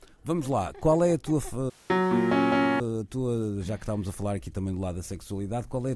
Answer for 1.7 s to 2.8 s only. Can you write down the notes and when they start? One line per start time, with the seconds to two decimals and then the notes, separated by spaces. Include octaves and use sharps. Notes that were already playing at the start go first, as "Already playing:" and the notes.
1.90 F#3
2.11 A#2
2.31 C#4
2.52 C#4